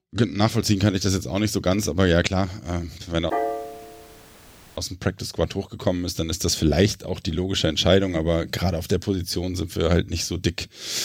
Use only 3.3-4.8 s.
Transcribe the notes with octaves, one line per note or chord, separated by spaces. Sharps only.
D4 E4 A4 C#5 F5 D6